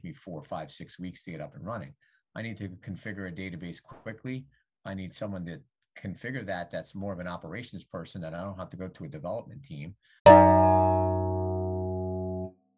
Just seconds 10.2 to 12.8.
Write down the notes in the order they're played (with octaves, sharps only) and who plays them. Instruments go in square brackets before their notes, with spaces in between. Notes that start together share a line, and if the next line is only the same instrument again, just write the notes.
[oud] F#2 [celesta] D#4 A#5 [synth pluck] D5